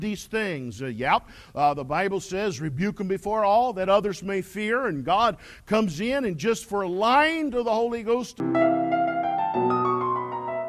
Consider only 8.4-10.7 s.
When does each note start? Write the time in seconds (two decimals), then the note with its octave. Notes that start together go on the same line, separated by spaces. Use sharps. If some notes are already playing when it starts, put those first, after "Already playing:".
Already playing: C3 E3
8.55 E5
8.61 F5
8.92 F5
9.07 F5
9.23 G5
9.38 A5
9.54 B2 F#3 A5
9.70 D#6
9.85 C#6
10.01 C6
10.16 B5
10.32 A#5
10.48 E5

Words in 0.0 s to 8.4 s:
these things. Uh, yep, uh, the Bible says, rebuke them before all that others may fear. And God comes in, and just for lying to the Holy Ghost